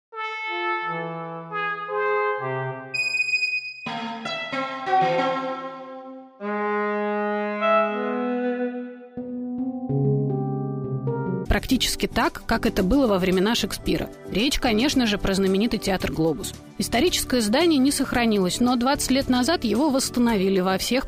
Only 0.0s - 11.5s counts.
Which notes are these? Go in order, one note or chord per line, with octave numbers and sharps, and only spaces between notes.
A4
F4
E3
G#4
G#4 C5
C3 G4
D#7
A3
E5
C4
F#4
E3
C4
G#3
E5
B3
B3
C4
C#3
G#3
G4
C3
A#4
F#3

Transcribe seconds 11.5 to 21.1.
практически так, как это было во времена Шекспира. Речь, конечно же, про знаменитый театр «Глобус». Историческое здание не сохранилось, но 20 лет назад его восстановили во всех